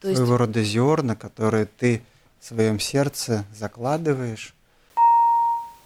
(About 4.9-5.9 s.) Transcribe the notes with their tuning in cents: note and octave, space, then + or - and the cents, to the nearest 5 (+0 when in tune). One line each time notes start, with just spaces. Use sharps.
A#5 +0